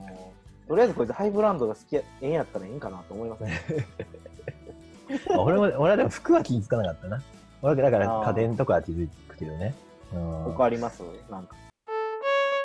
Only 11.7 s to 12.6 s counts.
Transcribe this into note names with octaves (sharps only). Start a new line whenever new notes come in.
A4
C#5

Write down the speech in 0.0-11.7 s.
とりあえずこいつハイブランドが好きや、ええんやったらいいんかなと思いません、あ俺も、俺はでも服は気づかなかったな。俺はだから家電とかは気づくけどね。うん他あります？なんか。